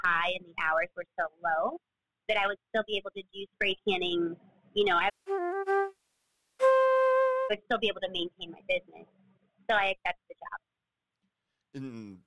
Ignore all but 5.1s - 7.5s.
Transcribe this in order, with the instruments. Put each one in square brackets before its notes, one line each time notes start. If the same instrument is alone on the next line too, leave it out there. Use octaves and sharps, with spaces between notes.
[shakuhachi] G4
F4
G4
G4
C5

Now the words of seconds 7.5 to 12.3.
would still be able to maintain my business. So I accepted the job. And